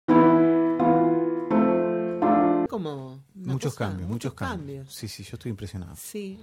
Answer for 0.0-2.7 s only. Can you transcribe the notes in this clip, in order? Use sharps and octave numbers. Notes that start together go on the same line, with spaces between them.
E3 B3 E4
E3 B3 F4
F3 A3 C4
F3 A3 D4 F4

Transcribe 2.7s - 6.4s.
como. Muchos cosa- cambios, muchos cambios. Sí, sí, yo estoy impresionado. Sí,